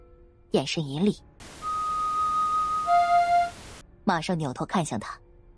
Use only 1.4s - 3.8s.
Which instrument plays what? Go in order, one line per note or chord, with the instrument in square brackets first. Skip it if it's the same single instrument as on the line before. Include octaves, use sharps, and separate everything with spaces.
[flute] D#6
[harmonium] F5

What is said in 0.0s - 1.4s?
眼神一厉，